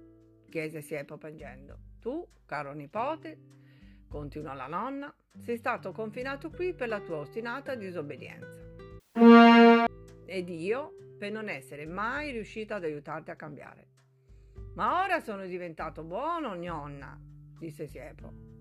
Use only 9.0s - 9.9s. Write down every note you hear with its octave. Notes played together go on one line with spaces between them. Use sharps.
A#3